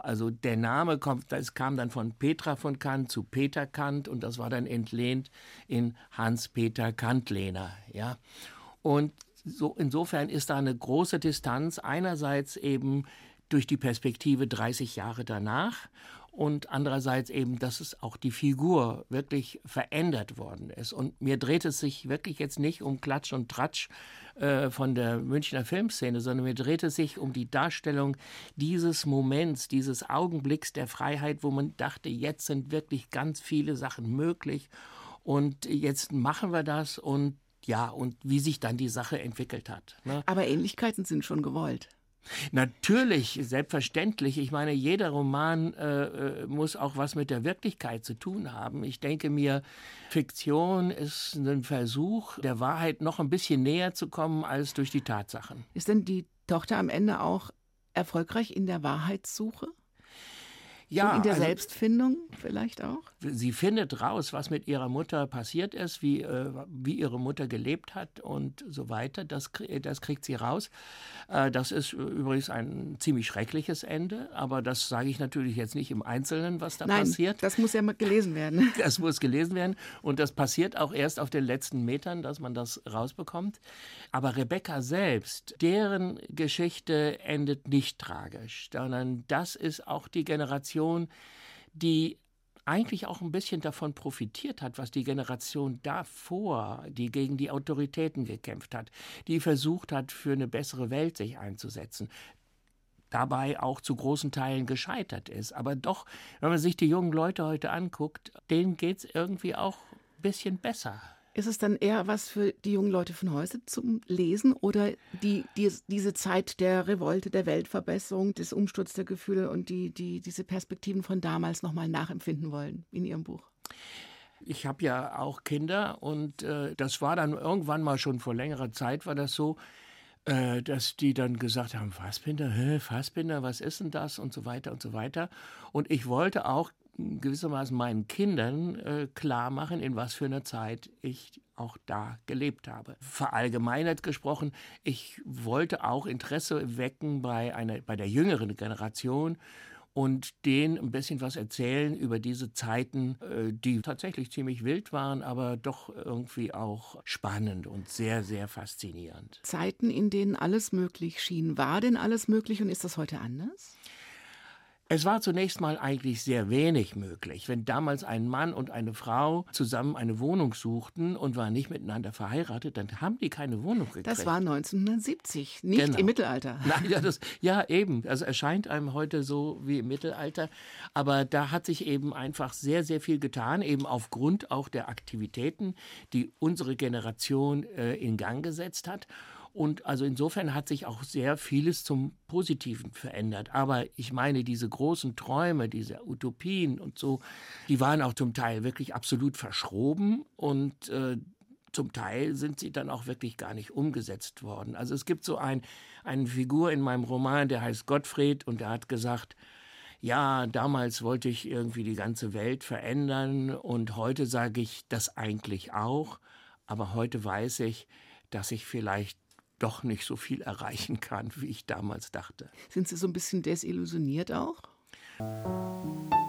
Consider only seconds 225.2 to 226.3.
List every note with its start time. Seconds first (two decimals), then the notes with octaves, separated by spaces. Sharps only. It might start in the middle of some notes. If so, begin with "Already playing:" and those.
Already playing: A2
225.45 F#3
225.83 D#3
226.12 A5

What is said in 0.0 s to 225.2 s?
Also der Name kommt, das kam dann von Petra von Kant zu Peter Kant und das war dann entlehnt in Hans-Peter Kantlehner, ja. Und so, insofern ist da eine große Distanz einerseits eben durch die Perspektive 30 Jahre danach und andererseits eben, dass es auch die Figur wirklich verändert worden ist. Und mir dreht es sich wirklich jetzt nicht um Klatsch und Tratsch äh, von der Münchner Filmszene, sondern mir dreht es sich um die Darstellung dieses Moments, dieses Augenblicks der Freiheit, wo man dachte, jetzt sind wirklich ganz viele Sachen möglich und jetzt machen wir das und ja, und wie sich dann die Sache entwickelt hat. Ne? Aber Ähnlichkeiten sind schon gewollt. Natürlich, selbstverständlich. Ich meine, jeder Roman äh, äh, muss auch was mit der Wirklichkeit zu tun haben. Ich denke mir, Fiktion ist ein Versuch, der Wahrheit noch ein bisschen näher zu kommen als durch die Tatsachen. Ist denn die Tochter am Ende auch erfolgreich in der Wahrheitssuche? Ja, so in der also, Selbstfindung vielleicht auch? Sie findet raus, was mit ihrer Mutter passiert ist, wie, äh, wie ihre Mutter gelebt hat und so weiter. Das, das kriegt sie raus. Äh, das ist übrigens ein ziemlich schreckliches Ende, aber das sage ich natürlich jetzt nicht im Einzelnen, was da Nein, passiert. Das muss ja mal gelesen werden. Das muss gelesen werden und das passiert auch erst auf den letzten Metern, dass man das rausbekommt. Aber Rebecca selbst, deren Geschichte endet nicht tragisch, sondern das ist auch die Generation, Generation, die eigentlich auch ein bisschen davon profitiert hat, was die Generation davor, die gegen die Autoritäten gekämpft hat, die versucht hat, für eine bessere Welt sich einzusetzen, dabei auch zu großen Teilen gescheitert ist. Aber doch, wenn man sich die jungen Leute heute anguckt, denen geht es irgendwie auch ein bisschen besser. Ist es dann eher was für die jungen Leute von heute zum Lesen oder die, die, diese Zeit der Revolte, der Weltverbesserung, des Umsturz der Gefühle und die, die diese Perspektiven von damals nochmal nachempfinden wollen in Ihrem Buch? Ich habe ja auch Kinder und äh, das war dann irgendwann mal schon vor längerer Zeit war das so, äh, dass die dann gesagt haben, Fassbinder, hä, Fassbinder, was ist denn das und so weiter und so weiter. Und ich wollte auch gewissermaßen meinen Kindern äh, klar machen, in was für einer Zeit ich auch da gelebt habe. Verallgemeinert gesprochen, ich wollte auch Interesse wecken bei einer, bei der jüngeren Generation und denen ein bisschen was erzählen über diese Zeiten, äh, die tatsächlich ziemlich wild waren, aber doch irgendwie auch spannend und sehr, sehr faszinierend. Zeiten, in denen alles möglich schien. War denn alles möglich und ist das heute anders? Es war zunächst mal eigentlich sehr wenig möglich. Wenn damals ein Mann und eine Frau zusammen eine Wohnung suchten und waren nicht miteinander verheiratet, dann haben die keine Wohnung gekriegt. Das war 1970, nicht genau. im Mittelalter. Nein, ja, das, ja, eben. Also erscheint einem heute so wie im Mittelalter. Aber da hat sich eben einfach sehr, sehr viel getan, eben aufgrund auch der Aktivitäten, die unsere Generation äh, in Gang gesetzt hat. Und also insofern hat sich auch sehr vieles zum Positiven verändert. Aber ich meine, diese großen Träume, diese Utopien und so, die waren auch zum Teil wirklich absolut verschroben und äh, zum Teil sind sie dann auch wirklich gar nicht umgesetzt worden. Also es gibt so ein, eine Figur in meinem Roman, der heißt Gottfried und der hat gesagt, ja, damals wollte ich irgendwie die ganze Welt verändern und heute sage ich das eigentlich auch, aber heute weiß ich, dass ich vielleicht doch nicht so viel erreichen kann, wie ich damals dachte. Sind Sie so ein bisschen desillusioniert auch?